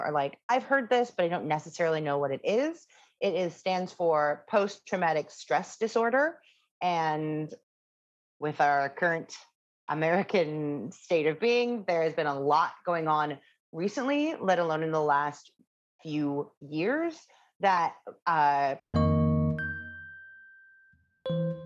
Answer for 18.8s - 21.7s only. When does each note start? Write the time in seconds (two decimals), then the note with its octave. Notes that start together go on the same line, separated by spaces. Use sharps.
18.94 F2 D#3 A#3 A#4 D#5 C#6
19.59 G6
21.26 E3 C5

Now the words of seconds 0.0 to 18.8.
are like, I've heard this, but I don't necessarily know what it is, it is stands for post traumatic stress disorder. And with our current American state of being, there has been a lot going on recently, let alone in the last few years, that uh,